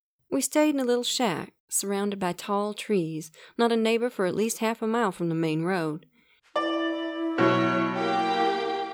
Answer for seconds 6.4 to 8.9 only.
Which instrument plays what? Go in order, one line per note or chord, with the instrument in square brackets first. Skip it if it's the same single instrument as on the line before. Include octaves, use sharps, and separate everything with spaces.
[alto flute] E4 [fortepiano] D5
[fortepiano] B2 F#3 [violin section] C#5
[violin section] A#3 G4 G5